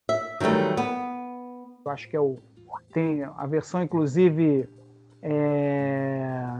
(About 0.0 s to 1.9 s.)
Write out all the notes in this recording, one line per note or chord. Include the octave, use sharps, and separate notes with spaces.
E5
D#3 E3 F#3 G3 A3
B3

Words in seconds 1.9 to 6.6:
eu acho que é o tem a versão inclusive é,